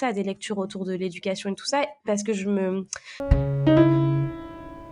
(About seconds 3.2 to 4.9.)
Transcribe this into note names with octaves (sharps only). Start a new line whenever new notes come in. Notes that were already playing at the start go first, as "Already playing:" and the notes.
Already playing: C#4
C#3
D#4
E4